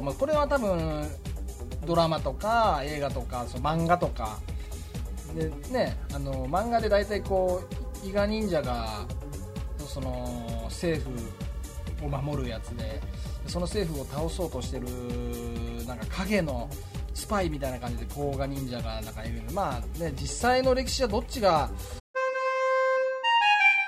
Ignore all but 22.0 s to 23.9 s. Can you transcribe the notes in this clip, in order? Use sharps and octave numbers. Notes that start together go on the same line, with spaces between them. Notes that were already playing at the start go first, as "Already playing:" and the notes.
C5
C5
A#5
G#5
G5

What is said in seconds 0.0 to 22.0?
思うこれは多分ドラマとか映画とかその漫画とか。でねあの漫画で大体こう伊賀忍者がその政府を守るやつでその政府を倒そうとしてるなんか影のスパイみたいな感じで甲賀忍者がなんかいるまあね実際の歴史はどっちが